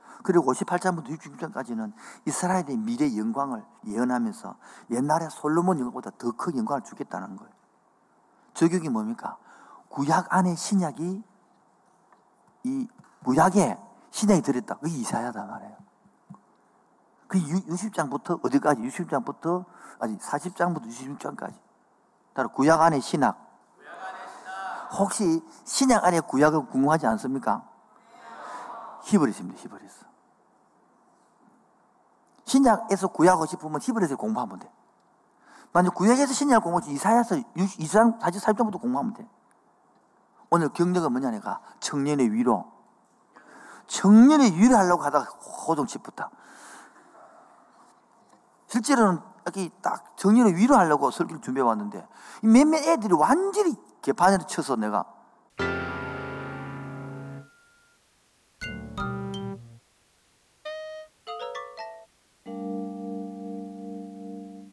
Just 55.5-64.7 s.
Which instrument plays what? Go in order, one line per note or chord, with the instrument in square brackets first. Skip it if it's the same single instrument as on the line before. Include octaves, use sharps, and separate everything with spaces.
[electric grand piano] F2 B6 [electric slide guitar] C#3 A3 B3 [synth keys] G4 A5 [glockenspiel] F6
[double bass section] D2 A#2 F#3 [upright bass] A#3 [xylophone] F#6 C7 F7
[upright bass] B2 D#3 [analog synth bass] G3 [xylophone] D#6 F6
[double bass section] A#2 [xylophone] G7
[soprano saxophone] D#5
[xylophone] A4 F5 D#6 F7
B4 C#5 A#5 E6
C#6 D6 A6 B6
E5 A5 A#6
[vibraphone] G3 A3 D4 A#4 F5